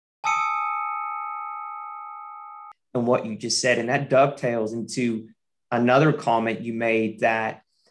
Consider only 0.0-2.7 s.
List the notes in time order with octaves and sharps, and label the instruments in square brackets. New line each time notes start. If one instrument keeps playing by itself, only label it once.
[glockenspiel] G#5 A5 D#6 E6 C#7 D#7